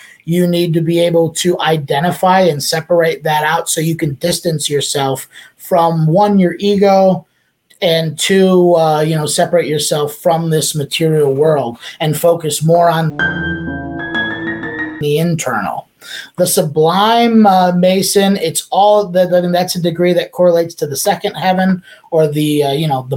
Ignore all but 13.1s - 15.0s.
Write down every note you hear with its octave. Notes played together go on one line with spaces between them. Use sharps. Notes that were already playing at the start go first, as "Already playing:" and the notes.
Already playing: D3
F2 G6
E2
E2
C#3
E3
E3 G#6
A2 G#6
E3 A6
A2 A#6
D#3 A6
A#6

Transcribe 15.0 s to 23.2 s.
the internal. The sublime uh, Mason, it's all that. That's a degree that correlates to the second heaven or the uh, you know the